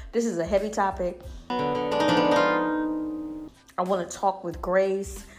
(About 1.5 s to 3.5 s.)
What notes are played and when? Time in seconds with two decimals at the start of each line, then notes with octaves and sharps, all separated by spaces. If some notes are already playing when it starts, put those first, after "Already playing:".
Already playing: F#3 B3 F#4
1.59 D3
1.75 D3
1.91 G#3 D4
2.00 D#4
2.08 F3 D4
2.17 B3
2.25 F3
2.31 D#4 F4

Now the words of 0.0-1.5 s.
This is a heavy topic.